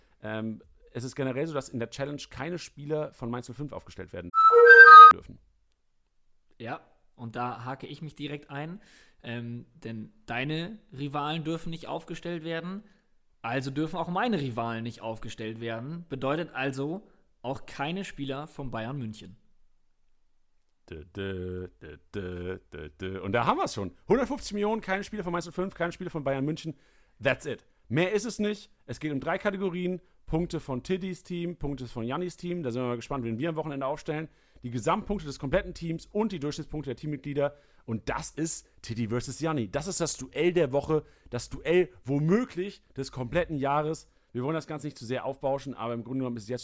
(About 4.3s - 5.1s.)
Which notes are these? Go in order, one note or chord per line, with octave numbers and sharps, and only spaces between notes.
E6
A#4
G6
D#6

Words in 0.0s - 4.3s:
Ähm, es ist generell so, dass in der Challenge keine Spieler von Mainz 05 aufgestellt werden